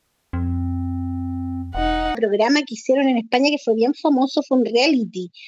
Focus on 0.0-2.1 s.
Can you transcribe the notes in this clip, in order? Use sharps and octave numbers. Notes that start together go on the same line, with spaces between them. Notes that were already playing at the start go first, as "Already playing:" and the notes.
F2 C4
E1 D#4 F#5